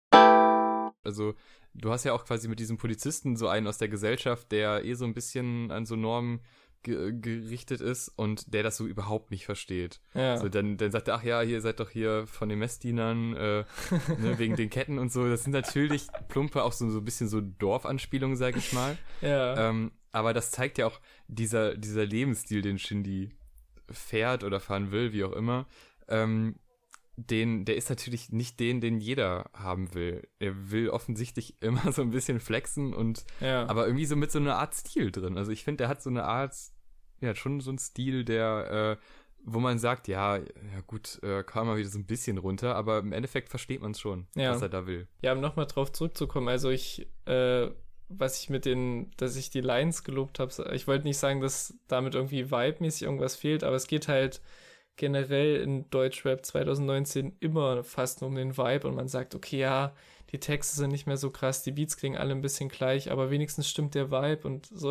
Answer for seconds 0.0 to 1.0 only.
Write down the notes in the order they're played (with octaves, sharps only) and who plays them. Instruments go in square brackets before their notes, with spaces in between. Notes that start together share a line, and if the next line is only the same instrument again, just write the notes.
[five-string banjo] A3 E4 G4 B4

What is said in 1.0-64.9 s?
Also du hast ja auch quasi mit diesem Polizisten so einen aus der Gesellschaft, der eh so ein bisschen an so Normen ge gerichtet ist und der das so überhaupt nicht versteht. Ja. So, dann, dann sagt er, ach ja, ihr seid doch hier von den Messdienern, äh, ne, wegen den Ketten und so. Das sind natürlich plumpe, auch so, so ein bisschen so Dorfanspielungen, sag ich mal. Ja. Ähm, aber das zeigt ja auch dieser, dieser Lebensstil, den Shindy fährt oder fahren will, wie auch immer. Ähm, den, der ist natürlich nicht den, den jeder haben will. Er will offensichtlich immer so ein bisschen flexen und, Ja. aber irgendwie so mit so einer Art Stil drin. Also ich finde, der hat so eine Art, ja, schon so ein Stil, der, äh, wo man sagt, ja, ja gut, äh, kam mal wieder so ein bisschen runter, aber im Endeffekt versteht man es schon, Ja. was er da will. Ja, um nochmal drauf zurückzukommen, also ich, äh, was ich mit den, dass ich die Lines gelobt habe, ich wollte nicht sagen, dass damit irgendwie vibe-mäßig irgendwas fehlt, aber es geht halt generell in Deutschrap 2019 immer fast nur um den Vibe und man sagt, okay, ja, die Texte sind nicht mehr so krass, die Beats klingen alle ein bisschen gleich, aber wenigstens stimmt der Vibe und so.